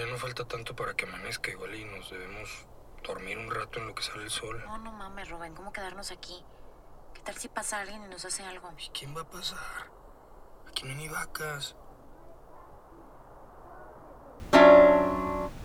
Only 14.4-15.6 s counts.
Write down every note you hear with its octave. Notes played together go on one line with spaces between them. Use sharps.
F#3 C#4 D4 F4 E5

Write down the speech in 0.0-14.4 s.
ya no falta tanto para que amanezca igual y nos debemos dormir un rato en lo que sale el sol. No, no mames, Rubén, ¿cómo quedarnos aquí? ¿Qué tal si pasa alguien y nos hace algo? ¿Y quién va a pasar? Aquí no hay ni vacas.